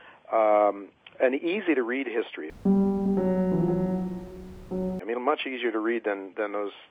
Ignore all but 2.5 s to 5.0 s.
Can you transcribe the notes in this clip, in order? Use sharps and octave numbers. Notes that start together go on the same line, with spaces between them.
G3
G3
F#3
E3
F3
F#3
F#3